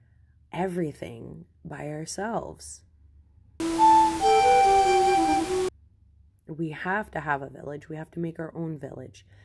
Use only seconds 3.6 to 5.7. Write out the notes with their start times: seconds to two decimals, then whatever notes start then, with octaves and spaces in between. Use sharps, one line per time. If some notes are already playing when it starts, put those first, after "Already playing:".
Already playing: E4
3.79 A5
4.21 A4 G5
4.43 B4
4.63 G4
4.84 F#4
5.05 F#4
5.16 E4
5.26 D#4
5.36 E4
5.47 F#4